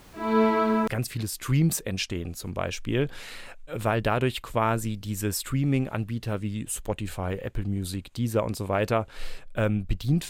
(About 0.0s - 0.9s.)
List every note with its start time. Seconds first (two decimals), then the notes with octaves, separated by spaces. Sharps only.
0.15 A3 E4